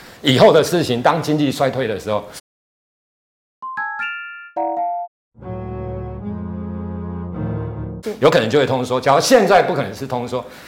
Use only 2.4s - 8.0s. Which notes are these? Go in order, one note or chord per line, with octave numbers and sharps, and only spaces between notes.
C6
G#5 A5 E6 G#6
F6 A6 D7 E7 F7
E4 D5 F5 F#5 A#5
F5 A5
C#2 A2 F#3
F2 G#3
D2 A2 D#3 F3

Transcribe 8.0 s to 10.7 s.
有可能就会通缩。假如现在不可能是通缩，